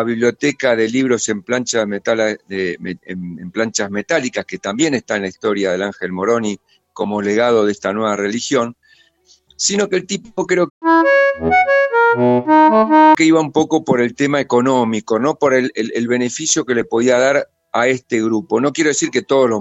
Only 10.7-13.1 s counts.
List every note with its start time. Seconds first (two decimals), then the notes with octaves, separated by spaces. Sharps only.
10.84 E4
11.04 C#5
11.37 E2
11.51 F#5
11.68 C#5
11.93 A#4
12.13 B2
12.47 D#4
12.69 A3
12.89 D#4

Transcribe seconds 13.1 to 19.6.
que iba un poco por el tema económico, no por el beneficio que le podía dar a este grupo. No quiero decir que todos los